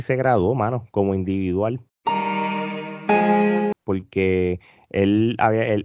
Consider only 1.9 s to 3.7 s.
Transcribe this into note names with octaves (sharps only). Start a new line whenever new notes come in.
D#3 G3 A#5
F3 G#3 G#5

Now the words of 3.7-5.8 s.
porque él, él,